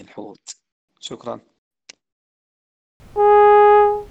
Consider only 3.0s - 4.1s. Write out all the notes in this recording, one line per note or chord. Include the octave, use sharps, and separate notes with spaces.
G#4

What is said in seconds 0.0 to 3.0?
الحوت. شكرا.